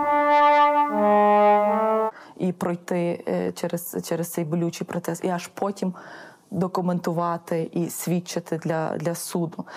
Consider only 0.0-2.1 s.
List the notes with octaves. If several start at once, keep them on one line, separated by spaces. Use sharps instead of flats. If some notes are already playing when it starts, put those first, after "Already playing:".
Already playing: D4
G#3
A3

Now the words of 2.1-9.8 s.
і пройти е, через, через цей болючий процес, і аж потім документувати і свідчити для для суду.